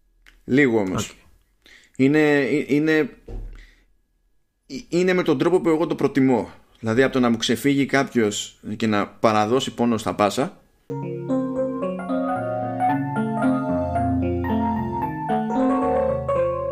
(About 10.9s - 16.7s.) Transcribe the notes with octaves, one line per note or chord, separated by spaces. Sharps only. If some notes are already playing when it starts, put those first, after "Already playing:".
Already playing: C#3 A#4
F3
C4 C5
C#2 C5
F#3 C#5
F5
C4 D#5
F#5
A#2 F5
A#2
F#5
C#3 A5
A3 F5
D#5
C4 F5
F2
A#2 F5
F3
A#5
A3 A5
C2 A#5
D#3 A5
A3 F#5
A#4
C4 C5
C#5
D#2 C#5
C#5
C3 C#5
C#5
F3 C5